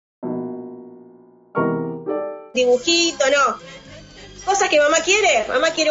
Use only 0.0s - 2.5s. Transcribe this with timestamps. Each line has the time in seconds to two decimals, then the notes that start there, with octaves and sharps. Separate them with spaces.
0.23 A#1 B2
1.55 E2 C3 A#4 A#5 C#6 F6
2.06 G4 A4 D5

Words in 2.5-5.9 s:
dibujito, no cosas que mamá quiere. Mamá quiere